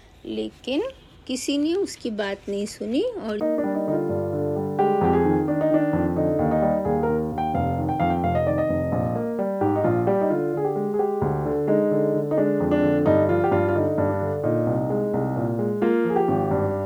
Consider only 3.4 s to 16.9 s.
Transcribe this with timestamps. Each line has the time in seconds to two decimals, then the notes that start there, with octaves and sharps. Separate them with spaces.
3.41 A#3 D#4
3.58 D4
3.64 G3
3.75 D#4
3.87 D3 D#4
3.92 F4
4.09 G2
4.33 D3
4.56 G3
4.79 G#3 G4
5.01 F2 G4
5.13 G#4
5.25 D#3
5.48 D#3 D4
5.61 D#4
5.71 D#3 D4
5.93 F2
6.16 D3 D#4
6.39 D#2
6.51 D#4
6.62 G3
6.85 D#2 G#4
7.03 A#4
7.09 D#2
7.32 D#2
7.38 G5
7.54 F1 F5
7.78 D#3
7.89 G5
8.00 F2 F5
8.10 G5
8.23 F1 F5
8.35 D#5
8.46 D#3 D5
8.58 D#5
8.69 F1
8.92 A#1
9.15 A#3
9.39 G3
9.61 G#2 G4
9.76 D#4
9.84 A#1 F4
10.07 G3 G4
10.21 D#4
10.30 D3 F4
10.53 D3 G#4
10.65 G4
10.76 G#3
10.94 G#4
10.99 G#3 G4
11.22 D2
11.45 D3
11.67 G#3 D#4
11.91 D3
12.14 D3
12.31 D#4
12.37 G#3 D4
12.60 F2
12.71 D4
12.83 D3
13.06 G2 D#4
13.29 F3 F4
13.44 G4
13.51 G2 F4
13.69 F4
13.75 D3 D#4
13.98 G2
14.10 D4
14.21 D3
14.43 A#2 D#4
14.67 C2
14.90 G#3
15.13 C2
15.36 A#2
15.59 G#3
15.82 A#3 F4
16.04 F3
16.10 G#4
16.16 G4
16.28 G#1
16.51 G2